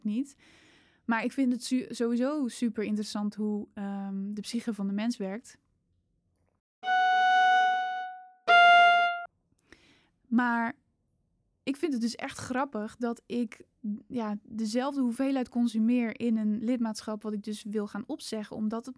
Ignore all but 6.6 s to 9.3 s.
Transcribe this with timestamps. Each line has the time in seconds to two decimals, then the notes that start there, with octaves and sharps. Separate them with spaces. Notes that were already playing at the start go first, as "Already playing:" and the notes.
6.85 F#5
8.48 F5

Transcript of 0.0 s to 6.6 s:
niet. Maar ik vind het sowieso super interessant hoe um, de psyche van de mens werkt.